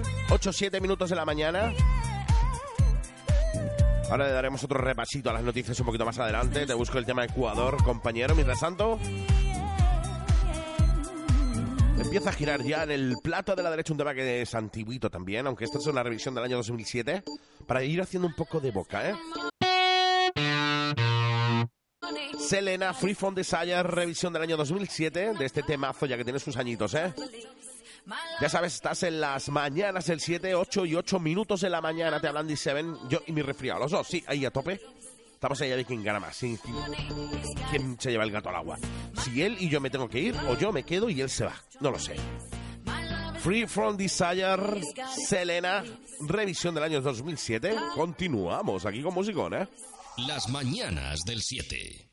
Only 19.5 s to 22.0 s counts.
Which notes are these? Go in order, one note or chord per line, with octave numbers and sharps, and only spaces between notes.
F#4
D3
A#2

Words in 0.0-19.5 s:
8-7 minutos de la mañana. Ahora le daremos otro repasito a las noticias un poquito más adelante. Te busco el tema Ecuador, compañero. Mientras tanto, empieza a girar ya en el plato de la derecha un tema que es antiguito también, aunque esta es una revisión del año 2007, para ir haciendo un poco de boca, ¿eh?